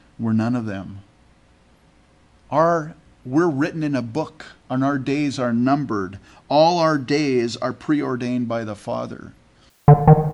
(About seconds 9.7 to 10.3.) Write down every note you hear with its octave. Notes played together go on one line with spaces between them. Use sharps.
D3
D#3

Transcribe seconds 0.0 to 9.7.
were none of them. Our, we're written in a book, and our days are numbered. All our days are preordained by the Father.